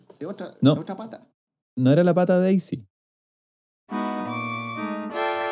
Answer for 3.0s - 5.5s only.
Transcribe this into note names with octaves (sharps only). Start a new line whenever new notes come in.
G#3 B3 D#4 E4 F#4
A#2 C#6 D6
G#3 A3 D#4
F4 A4 D5 E5 G5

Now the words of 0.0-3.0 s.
es otra, No. es otra pata. No era la pata Daisy.